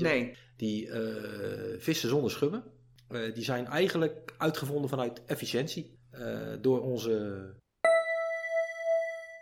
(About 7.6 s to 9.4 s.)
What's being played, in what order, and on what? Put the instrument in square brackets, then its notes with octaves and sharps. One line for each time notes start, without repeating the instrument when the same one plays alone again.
[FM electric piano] E5 B6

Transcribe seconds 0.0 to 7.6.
Nee. Die eh, vissen zonder schubben, eh, die zijn eigenlijk uitgevonden vanuit efficiëntie eh, door onze,